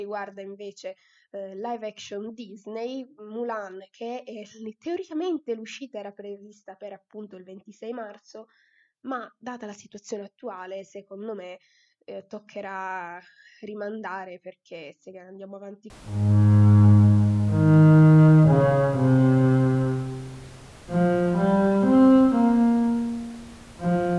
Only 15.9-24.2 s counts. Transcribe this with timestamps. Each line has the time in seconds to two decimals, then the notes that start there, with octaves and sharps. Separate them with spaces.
16.08 G#2
17.52 D#3
18.49 C#3
18.98 C3
20.90 F3
21.38 G3
21.87 C4
22.36 A#3
23.80 F3